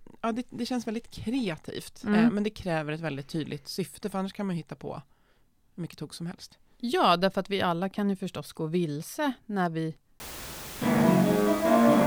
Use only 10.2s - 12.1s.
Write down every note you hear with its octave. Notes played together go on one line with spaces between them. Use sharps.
C#2 G#2 D#3 A#3 E4 B4
C#3 F#3
G#3 D#4
E4
A#3 D4 F4
D3 G3 A3 C4 D4